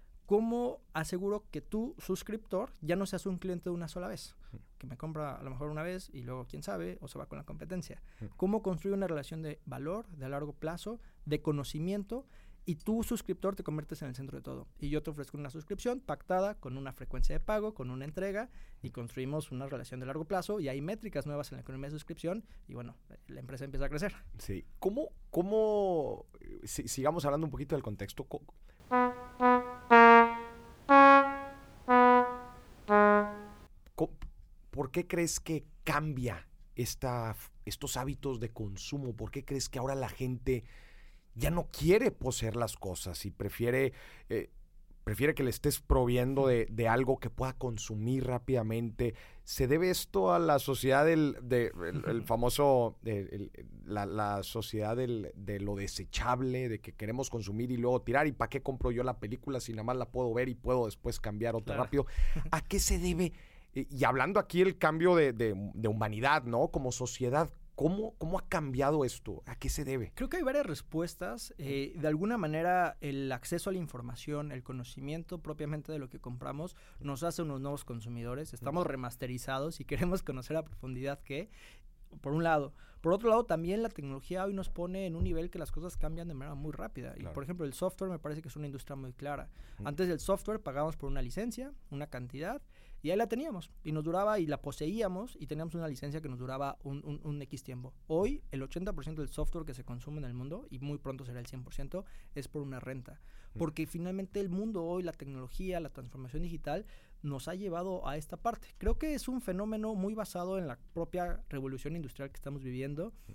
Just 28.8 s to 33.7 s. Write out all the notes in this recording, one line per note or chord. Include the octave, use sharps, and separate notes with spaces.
B3
B3
A#3
C#4
B3
G#3